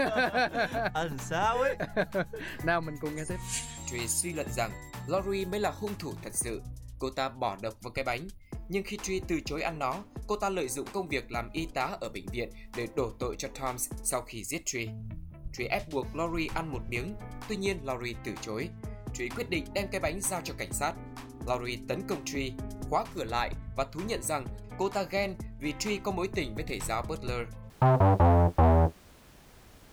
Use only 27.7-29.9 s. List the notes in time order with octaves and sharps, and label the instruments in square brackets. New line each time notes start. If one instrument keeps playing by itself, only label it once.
[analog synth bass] C3
G2
F2
E2